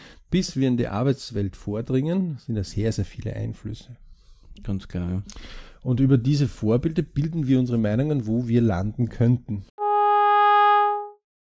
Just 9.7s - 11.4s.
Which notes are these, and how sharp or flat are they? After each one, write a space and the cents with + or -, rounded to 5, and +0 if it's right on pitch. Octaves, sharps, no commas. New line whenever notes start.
G#4 -10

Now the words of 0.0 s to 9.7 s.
bis wir in die Arbeitswelt vordringen, sind da sehr, sehr viele Einflüsse. Ganz klar. Ja. Und über diese Vorbilder bilden wir unsere Meinungen, wo wir landen könnten.